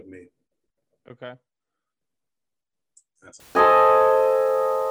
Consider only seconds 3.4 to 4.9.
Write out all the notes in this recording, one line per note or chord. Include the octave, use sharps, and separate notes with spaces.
A4 C5 D#5 G#5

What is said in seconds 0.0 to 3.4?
of me Okay. that's